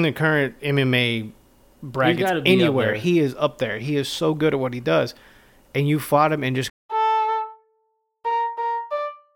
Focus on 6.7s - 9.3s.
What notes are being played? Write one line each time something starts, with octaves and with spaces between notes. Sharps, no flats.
A4
A#4
A#4
D5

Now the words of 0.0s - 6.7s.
the current MMA brackets gotta be up anywhere. He is up there. He is so good at what he does, and you fought him and just